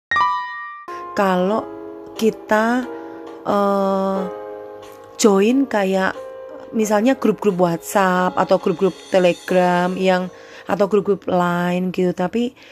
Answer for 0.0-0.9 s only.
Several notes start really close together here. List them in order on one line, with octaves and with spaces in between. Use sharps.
A#6 D6 B5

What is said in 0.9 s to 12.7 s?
kalau kita uh, join kayak misalnya grup-grup WhatsApp atau grup-grup Telegram yang atau grup-grup lain gitu tapi